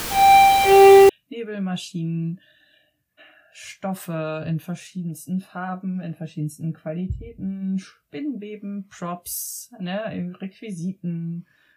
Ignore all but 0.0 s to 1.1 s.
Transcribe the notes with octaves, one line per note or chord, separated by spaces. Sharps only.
G5
G4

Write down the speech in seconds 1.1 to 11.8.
Nebelmaschinen, Stoffe in verschiedensten Farben, in verschiedensten Qualitäten, Spinnweben, Props, ne, Requisiten,